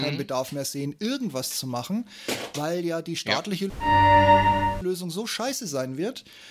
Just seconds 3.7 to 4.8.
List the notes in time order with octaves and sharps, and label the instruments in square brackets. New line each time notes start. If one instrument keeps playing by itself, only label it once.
[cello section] G2 D4 [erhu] A#5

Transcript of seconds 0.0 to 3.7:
keinen Bedarf mehr sehen, irgendwas zu machen, weil ja die staatliche ja.